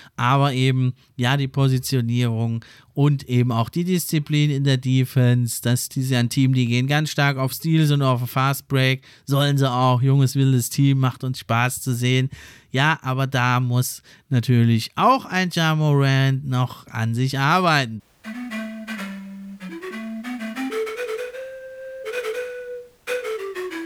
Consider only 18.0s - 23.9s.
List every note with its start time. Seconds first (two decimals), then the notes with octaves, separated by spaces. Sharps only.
18.25 A3
18.34 B3
18.51 A3
18.88 A3
18.98 G3
19.60 F#3
19.70 E4
19.81 F#4
19.92 A3
20.24 B3
20.39 A3
20.56 C4
20.71 A4
20.86 A4
20.96 B4
21.07 A4
21.18 B4
21.33 C5
22.05 A4
22.12 B4
22.23 A4
22.34 B4
23.08 B4
23.24 A4
23.39 G4
23.55 F#4
23.70 E4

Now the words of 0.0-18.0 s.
Aber eben, ja, die Positionierung und eben auch die Disziplin in der Defense. Das ist ja ein Team, die gehen ganz stark auf Steals und auf Fast Break. Sollen sie auch. Junges, wildes Team, macht uns Spaß zu sehen. Ja, aber da muss natürlich auch ein Jamorand noch an sich arbeiten.